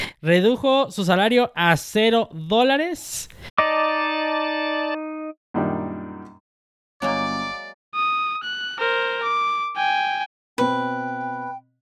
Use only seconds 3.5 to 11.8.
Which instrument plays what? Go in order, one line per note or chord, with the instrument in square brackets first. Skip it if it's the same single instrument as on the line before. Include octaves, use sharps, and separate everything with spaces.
[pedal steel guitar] D#4 D#5 D6 [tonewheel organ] D5 A5
[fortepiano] F#2 A#2 D#3 G3 D4
[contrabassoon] G1 [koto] F#3 G#3 A#3 [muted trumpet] D5 [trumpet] D6
[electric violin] D#6
F#6
A#4 C5
D6
G5 G#5
[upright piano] B2 C4 [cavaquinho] B4 [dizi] G5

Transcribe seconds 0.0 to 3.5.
Redujo su salario a cero dólares